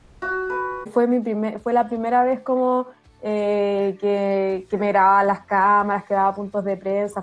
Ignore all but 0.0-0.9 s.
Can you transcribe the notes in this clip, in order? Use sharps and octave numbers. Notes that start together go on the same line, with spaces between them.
F#4
B4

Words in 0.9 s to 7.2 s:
fue, mi primer, fue la primera vez como eh, que, que me grababa las cámaras, que daba puntos de prensa.